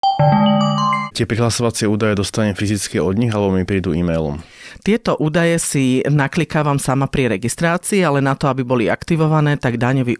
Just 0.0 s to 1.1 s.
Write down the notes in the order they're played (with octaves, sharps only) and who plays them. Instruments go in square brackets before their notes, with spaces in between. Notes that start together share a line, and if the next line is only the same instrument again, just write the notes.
[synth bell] G5
D3
G#3
F#7
D6
C6
C7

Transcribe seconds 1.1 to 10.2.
tie prihlasovacie údaje dostanem fyzicky od nich alebo mi prídu e-mailom? Tieto údaje si naklikávam sama pri registrácii, ale na to, aby boli aktivované, tak daňový